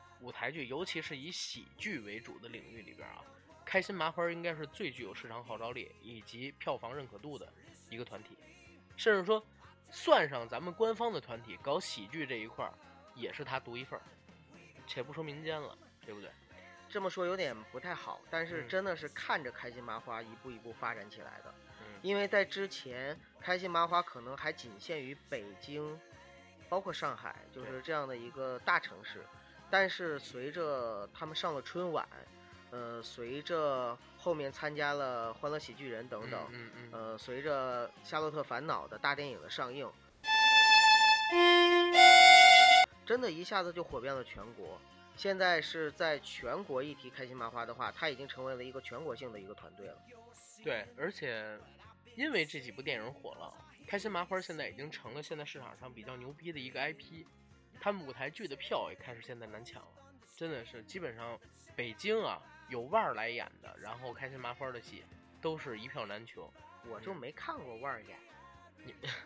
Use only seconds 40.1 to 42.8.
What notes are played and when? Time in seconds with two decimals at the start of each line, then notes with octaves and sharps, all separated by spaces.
40.27 A5
41.33 F4
41.95 F5 F#5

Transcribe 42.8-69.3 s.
真的一下子就火遍了全国。现在是在全国一提开心麻花的话，它已经成为了一个全国性的一个团队了。对，而且因为这几部电影火了，开心麻花现在已经成了现在市场上比较牛逼的一个 IP，他们舞台剧的票也开始现在难抢了，真的是基本上北京啊有腕儿来演的，然后开心麻花的戏都是一票难求。我就没看过腕儿演，你